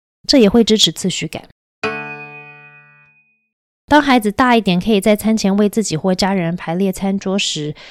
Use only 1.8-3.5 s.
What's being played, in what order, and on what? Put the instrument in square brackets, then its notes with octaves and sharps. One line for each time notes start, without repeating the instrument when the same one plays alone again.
[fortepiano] D3 [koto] A3 [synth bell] D#7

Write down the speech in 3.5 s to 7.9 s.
当孩子大一点，可以在餐前为自己或家人排列餐桌时，